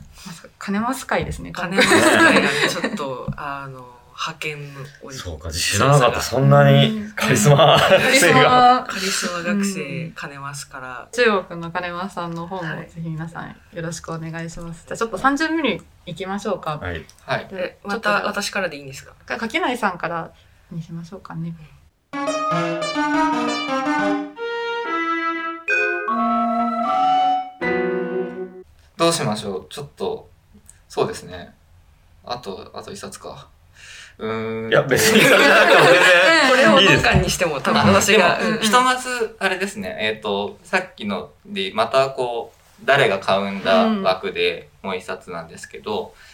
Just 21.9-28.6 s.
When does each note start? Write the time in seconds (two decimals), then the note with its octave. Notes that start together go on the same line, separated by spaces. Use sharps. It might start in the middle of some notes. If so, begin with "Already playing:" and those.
22.13 C#4
22.27 D#5
22.51 E3
22.82 D5
22.95 D4
23.14 D#4
23.32 A#3
23.48 D5
23.68 C4
23.86 D4
23.98 G3
24.38 A#4
24.88 E4
25.68 F4 G#4 C5 F#6 G6 D#7
26.08 A#3 E5 C#6 E6
26.85 C#4 F#5 D6
27.61 F3 F#3 B3 B6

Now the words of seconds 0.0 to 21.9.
まさか、金増会ですね。金の使いがね、ちょっと、あの、派遣のおそうか、知らなかった。そんなにカリスマカリス性が。マカリスマ学う生ん金ますから、中国の金増さんの本をはいぜひ皆さんよろしくお願いします。じゃあちょっと30ミリ行きましょうか。はい。はい。でまた私からでいいんですか？か柿内さんからにしましょうかね。